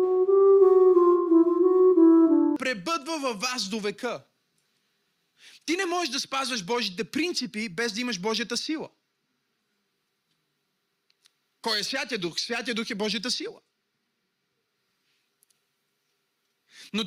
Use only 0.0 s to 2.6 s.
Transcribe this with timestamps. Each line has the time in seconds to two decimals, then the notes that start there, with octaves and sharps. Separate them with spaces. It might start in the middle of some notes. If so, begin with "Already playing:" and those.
Already playing: F#4
0.26 G4
0.60 F#4
0.94 F4
1.28 E4
1.45 F4
1.61 F#4
1.95 E4
2.28 D4